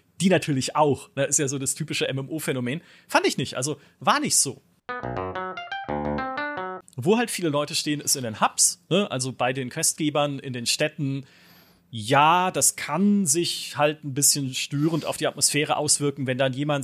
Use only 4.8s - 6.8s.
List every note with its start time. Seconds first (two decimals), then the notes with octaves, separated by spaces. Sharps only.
4.89 B3
5.03 B1
5.17 F#2
5.35 F#3
5.57 F5
5.72 G5
5.89 D2
6.05 D2
6.18 C4
6.37 D4
6.57 F#3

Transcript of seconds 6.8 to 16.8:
Wo halt viele Leute stehen, ist in den Hubs, ne? also bei den Questgebern, in den Städten. Ja, das kann sich halt ein bisschen störend auf die Atmosphäre auswirken, wenn dann jemand